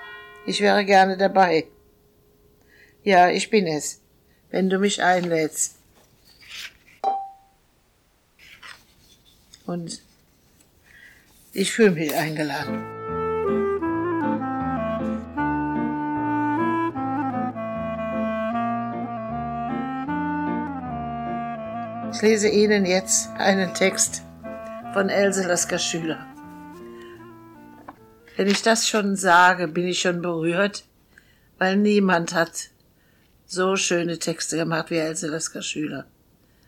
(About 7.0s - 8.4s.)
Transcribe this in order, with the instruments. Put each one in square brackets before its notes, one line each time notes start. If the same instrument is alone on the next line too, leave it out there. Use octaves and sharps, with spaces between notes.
[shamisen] G5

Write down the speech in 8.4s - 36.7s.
Und ich fühle mich eingeladen. Ich lese Ihnen jetzt einen Text von Else Lasker Schüler. Wenn ich das schon sage, bin ich schon berührt, weil niemand hat so schöne Texte gemacht wie Else Lasker Schüler.